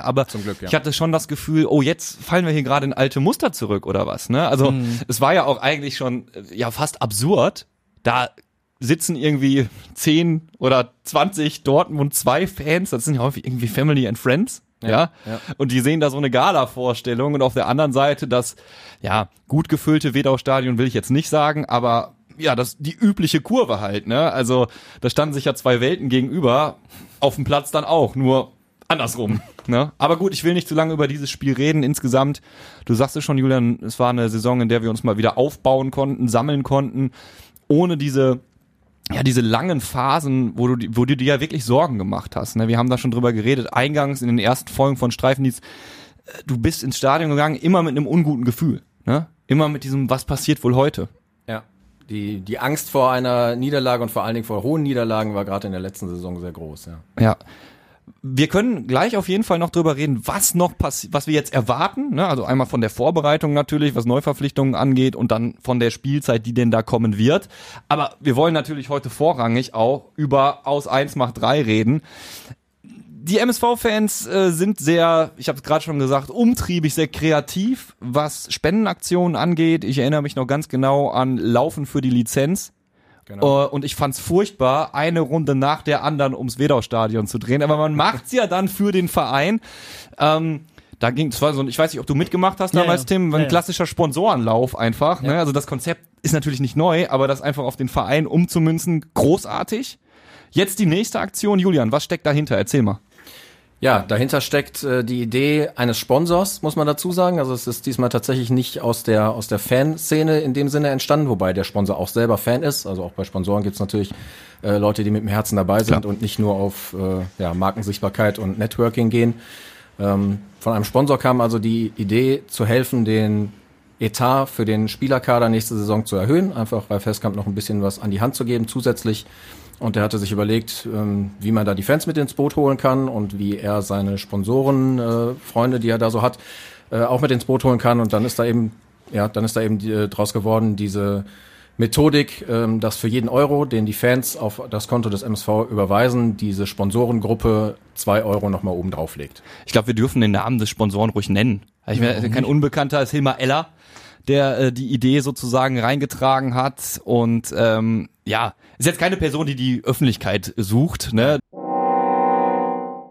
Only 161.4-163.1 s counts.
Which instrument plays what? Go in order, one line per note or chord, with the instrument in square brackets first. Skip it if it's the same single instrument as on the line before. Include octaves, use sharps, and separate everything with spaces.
[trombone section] D#3 F3 F#3 B3 C4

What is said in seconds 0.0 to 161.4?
Aber Glück, ja. ich hatte schon das Gefühl, oh, jetzt fallen wir hier gerade in alte Muster zurück oder was, ne? Also, mhm. es war ja auch eigentlich schon, äh, ja, fast absurd. Da sitzen irgendwie 10 oder 20 Dortmund 2 Fans, das sind ja häufig irgendwie Family and Friends. Ja, ja, ja. Und die sehen da so eine Gala-Vorstellung und auf der anderen Seite das, ja, gut gefüllte Wedau-Stadion will ich jetzt nicht sagen, aber ja, das, die übliche Kurve halt, ne? Also, da standen sich ja zwei Welten gegenüber, auf dem Platz dann auch, nur andersrum, ne? Aber gut, ich will nicht zu lange über dieses Spiel reden. Insgesamt, du sagst es schon, Julian, es war eine Saison, in der wir uns mal wieder aufbauen konnten, sammeln konnten, ohne diese ja, diese langen Phasen, wo du, wo du dir ja wirklich Sorgen gemacht hast. Ne? Wir haben da schon drüber geredet, eingangs in den ersten Folgen von Streifendienst. Äh, du bist ins Stadion gegangen, immer mit einem unguten Gefühl. Ne? Immer mit diesem, was passiert wohl heute? Ja. Die, die Angst vor einer Niederlage und vor allen Dingen vor hohen Niederlagen war gerade in der letzten Saison sehr groß. Ja. ja wir können gleich auf jeden Fall noch drüber reden, was noch passiert, was wir jetzt erwarten. Ne? Also einmal von der Vorbereitung natürlich, was Neuverpflichtungen angeht und dann von der Spielzeit, die denn da kommen wird. Aber wir wollen natürlich heute vorrangig auch über aus 1 macht 3 reden. Die MSV-Fans äh, sind sehr, ich habe es gerade schon gesagt, umtriebig, sehr kreativ, was Spendenaktionen angeht. Ich erinnere mich noch ganz genau an Laufen für die Lizenz Genau. Uh, und ich fand's furchtbar, eine Runde nach der anderen ums Wedau-Stadion zu drehen. Aber man macht's ja dann für den Verein. Ähm, da ging es war so, ich weiß nicht, ob du mitgemacht hast damals, ja, ja. Tim, ein ja, klassischer Sponsorenlauf einfach. Ne? Also das Konzept ist natürlich nicht neu, aber das einfach auf den Verein umzumünzen, großartig. Jetzt die nächste Aktion, Julian, was steckt dahinter? Erzähl mal. Ja, dahinter steckt äh, die Idee eines Sponsors, muss man dazu sagen. Also es ist diesmal tatsächlich nicht aus der aus der Fanszene in dem Sinne entstanden, wobei der Sponsor auch selber Fan ist. Also auch bei Sponsoren gibt's natürlich äh, Leute, die mit dem Herzen dabei sind Klar. und nicht nur auf äh, ja, Markensichtbarkeit und Networking gehen. Ähm, von einem Sponsor kam also die Idee zu helfen, den Etat für den Spielerkader nächste Saison zu erhöhen, einfach bei Festkamp noch ein bisschen was an die Hand zu geben zusätzlich und der hatte sich überlegt, ähm, wie man da die Fans mit ins Boot holen kann und wie er seine Sponsoren, äh, Freunde, die er da so hat, äh, auch mit ins Boot holen kann. Und dann ist da eben, ja, dann ist da eben äh, draus geworden, diese Methodik, ähm, dass für jeden Euro, den die Fans auf das Konto des MSV überweisen, diese Sponsorengruppe zwei Euro nochmal oben drauflegt. Ich glaube, wir dürfen den Namen des Sponsoren ruhig nennen. Ich meine, kein Unbekannter als Hilmar Eller, der äh, die Idee sozusagen reingetragen hat. Und ähm, ja, ist jetzt keine Person, die die Öffentlichkeit sucht, ne?